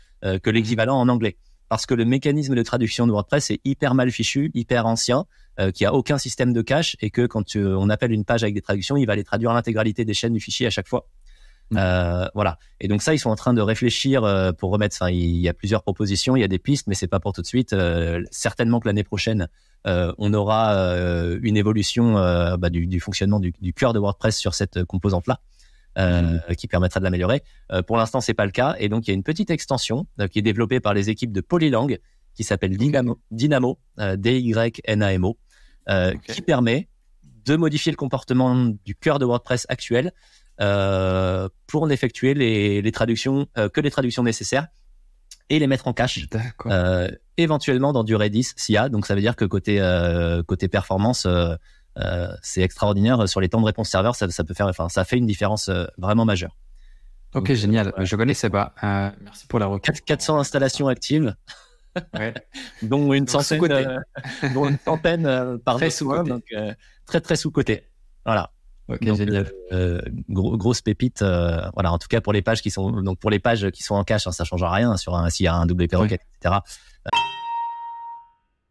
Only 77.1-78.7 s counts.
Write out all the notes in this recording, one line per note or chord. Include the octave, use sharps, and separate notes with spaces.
A#5 E7 G7